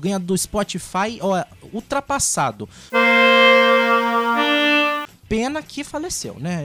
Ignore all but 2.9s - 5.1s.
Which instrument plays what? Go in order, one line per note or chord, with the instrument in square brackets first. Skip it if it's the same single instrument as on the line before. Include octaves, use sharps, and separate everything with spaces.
[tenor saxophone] A#3 [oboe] C5
[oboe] D4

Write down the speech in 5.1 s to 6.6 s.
Pena que faleceu, né?